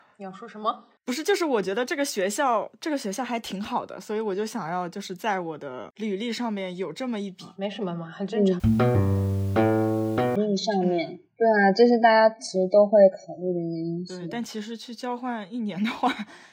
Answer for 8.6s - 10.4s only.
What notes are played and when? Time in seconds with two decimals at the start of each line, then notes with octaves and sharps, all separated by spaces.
8.64 A2
8.79 B2
8.94 G2
9.56 A2
10.17 B2